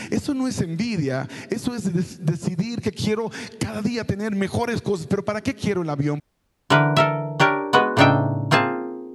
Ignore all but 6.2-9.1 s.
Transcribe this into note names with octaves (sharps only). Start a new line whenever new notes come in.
D3 E3 A#4 B4
A4 A#4 E5
D4 G4 A#4 C#5
G#3 B3 F#4 B4
A2 C#3 D4 D#4 E5 G5
A#3 C4 F4 G#4 A5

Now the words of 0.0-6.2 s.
Eso no es envidia. Eso es decidir que quiero cada día tener mejores cosas. Pero ¿para qué quiero el avión?